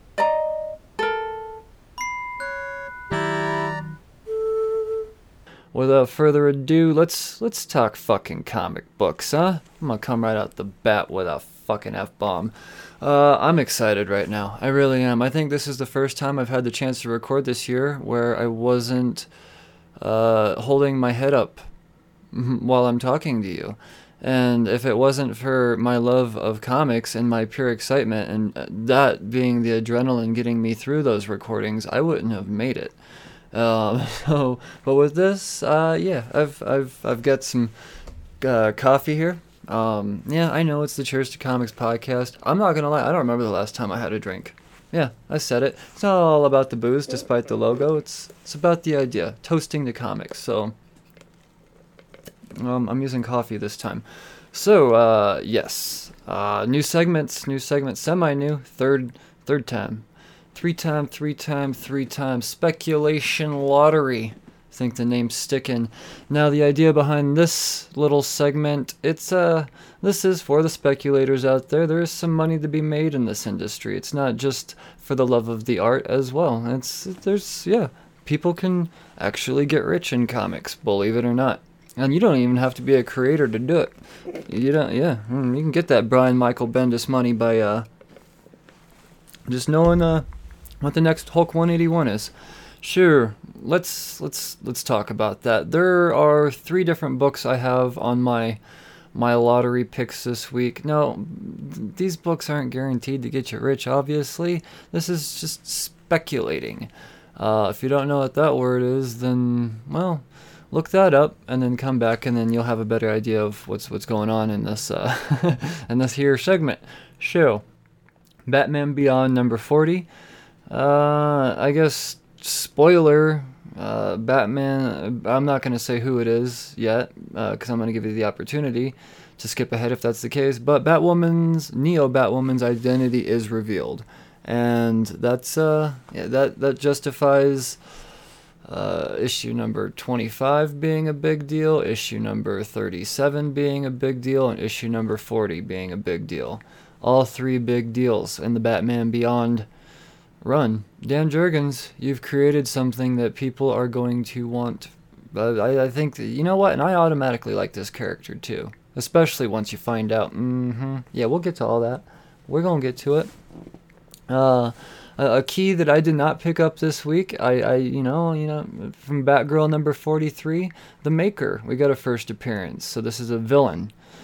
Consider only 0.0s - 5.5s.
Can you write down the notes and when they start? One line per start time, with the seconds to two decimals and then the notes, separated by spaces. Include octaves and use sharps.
0.18 D5 D#5 A#5
0.99 A4 A#4
1.98 B5 C7
2.40 C#5 F#6
3.11 D#3 F#3 E4 G4 D5 A#5
4.27 A4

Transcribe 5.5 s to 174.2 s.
Without further ado, let's let's talk fucking comic books, huh? I'm gonna come right out the bat with a fucking f bomb. Uh, I'm excited right now. I really am. I think this is the first time I've had the chance to record this year where I wasn't uh, holding my head up while I'm talking to you. And if it wasn't for my love of comics and my pure excitement, and uh, that being the adrenaline getting me through those recordings, I wouldn't have made it. Um, so, but with this, uh, yeah, I've I've I've got some uh, coffee here. Um, yeah, I know it's the Cheers to Comics podcast. I'm not gonna lie, I don't remember the last time I had a drink. Yeah, I said it. It's not all about the booze, despite the logo. It's it's about the idea, toasting the comics. So, um, I'm using coffee this time. So, uh, yes, uh, new segments, new segment, semi-new, third third time, three time, three time, three time speculation lottery. Think the name's sticking. Now the idea behind this little segment, it's uh this is for the speculators out there. There is some money to be made in this industry. It's not just for the love of the art as well. It's there's yeah, people can actually get rich in comics, believe it or not. And you don't even have to be a creator to do it. You don't yeah, mm, you can get that Brian Michael Bendis money by uh just knowing uh what the next Hulk 181 is. Sure, let's let's let's talk about that. There are three different books I have on my my lottery picks this week. No, these books aren't guaranteed to get you rich. Obviously, this is just speculating. Uh, if you don't know what that word is, then well, look that up and then come back, and then you'll have a better idea of what's what's going on in this uh, in this here segment. Show, Batman Beyond number forty. Uh, I guess spoiler uh, Batman, I'm not going to say who it is yet, because uh, I'm going to give you the opportunity to skip ahead if that's the case. But Batwoman's, Neo Batwoman's identity is revealed. And that's, uh, yeah, that, that justifies uh, issue number 25 being a big deal, issue number 37 being a big deal, and issue number 40 being a big deal. All three big deals in the Batman Beyond run. Dan Jurgens, you've created something that people are going to want. Uh, I, I think, you know what? And I automatically like this character too. Especially once you find out. Mm-hmm. Yeah, we'll get to all that. We're going to get to it. Uh, a, key that I did not pick up this week. I, I, you know, you know, from Batgirl number 43, the Maker. We got a first appearance. So this is a villain.